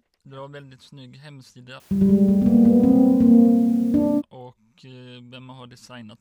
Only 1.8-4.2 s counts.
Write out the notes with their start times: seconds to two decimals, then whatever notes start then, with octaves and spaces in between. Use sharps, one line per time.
1.91 G3
2.01 G3
2.09 G#3
2.28 A3
2.42 B3
2.46 A#3
2.65 B3
2.83 C4
3.20 A#3
3.94 D4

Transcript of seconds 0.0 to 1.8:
Du har väldigt snygg hemsida